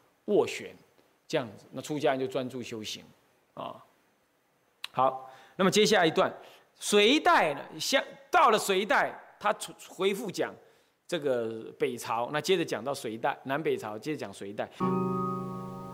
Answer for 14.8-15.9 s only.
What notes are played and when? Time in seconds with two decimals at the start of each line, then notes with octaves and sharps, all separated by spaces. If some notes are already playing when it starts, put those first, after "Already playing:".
Already playing: C3 D#3 F#3 C#6 D#6